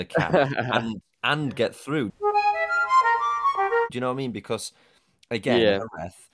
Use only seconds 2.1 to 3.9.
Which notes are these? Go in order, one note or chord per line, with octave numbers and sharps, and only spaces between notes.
G#4
G#5
E5
F6
C6
A#4
D6
C#6
G4
A#4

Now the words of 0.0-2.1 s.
catch and and get through.